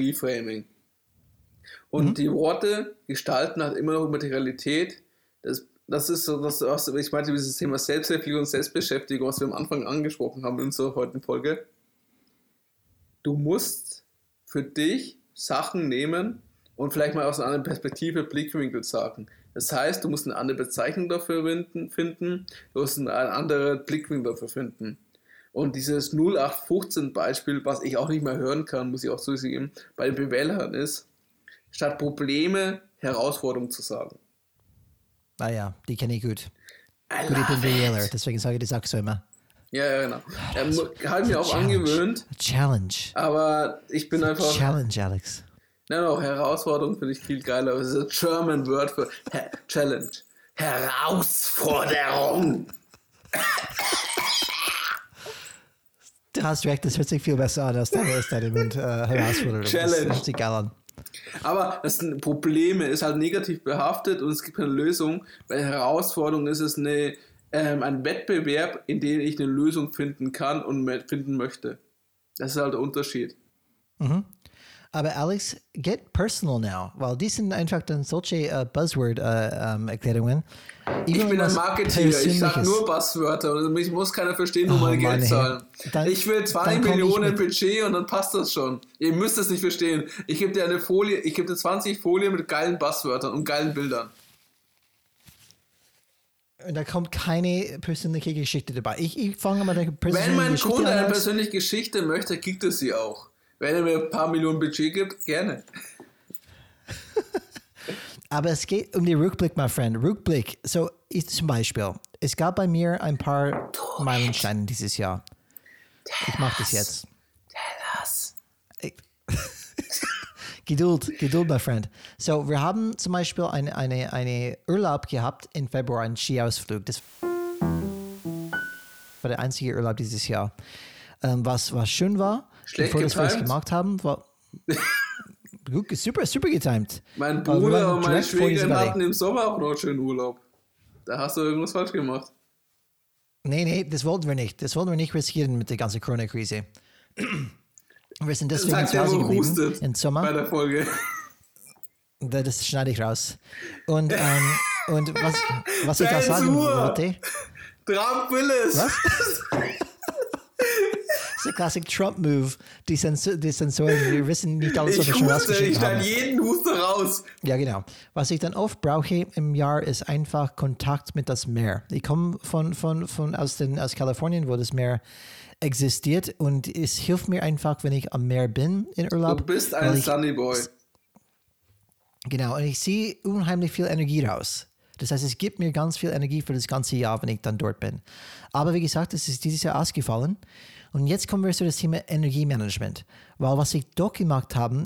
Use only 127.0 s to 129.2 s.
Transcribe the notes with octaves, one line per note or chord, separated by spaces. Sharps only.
F4
E2
G3
E3
F#6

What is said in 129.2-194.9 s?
war der einzige Urlaub dieses Jahr. Ähm, was, was schön war, Schlecht bevor wir es gemacht haben, war Gut, super, super getimed. Mein Bruder und meine Schwägerin hatten im Sommer auch noch schönen Urlaub. Da hast du irgendwas falsch gemacht. Nee, nee, das wollten wir nicht. Das wollten wir nicht riskieren mit der ganzen Corona-Krise. Wir sind deswegen zu Hause geblieben im Sommer. Bei der Folge. Das schneide ich raus. Und, ähm, und was, was ich da sagen wollte. Trump Willis. Was? ist der Classic Trump-Move. Die, Sensor, die Sensoren, wir wissen nicht alles, was ich schon huste, Ich schneide jeden Huste raus. Ja, genau. Was ich dann oft brauche im Jahr, ist einfach Kontakt mit das Meer. Ich komme von, von, von aus, den, aus Kalifornien, wo das Meer existiert und es hilft mir einfach, wenn ich am Meer bin in Urlaub. Du bist ein Sunny Boy. Genau, und ich sehe unheimlich viel Energie raus. Das heißt, es gibt mir ganz viel Energie für das ganze Jahr, wenn ich dann dort bin. Aber wie gesagt, es ist dieses Jahr ausgefallen. Und jetzt kommen wir zu das Thema Energiemanagement. Weil was ich dort gemacht habe